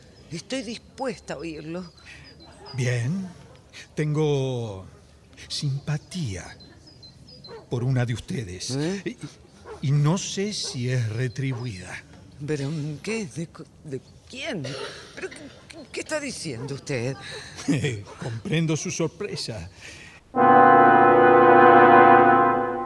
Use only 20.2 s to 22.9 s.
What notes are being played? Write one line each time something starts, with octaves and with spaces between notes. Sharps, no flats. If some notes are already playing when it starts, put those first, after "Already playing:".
D2 A#2 B3 C4 F4 B4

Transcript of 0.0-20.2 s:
Estoy dispuesta a oírlo. Bien, tengo simpatía por una de ustedes. Y, y no sé si es retribuida. ¿Pero qué? ¿De, de quién? ¿Pero qué, qué está diciendo usted? Comprendo su sorpresa.